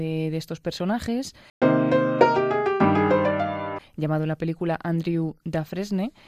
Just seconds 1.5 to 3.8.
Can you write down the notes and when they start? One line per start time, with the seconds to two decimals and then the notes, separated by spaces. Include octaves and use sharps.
1.62 C3 D#3 A#3 C5
1.91 C5
2.21 A#4
2.36 G4
2.51 G#4
2.66 G4
2.80 G2 D#3 G3 G4
2.95 G#4
3.10 C5
3.25 D5
3.39 F5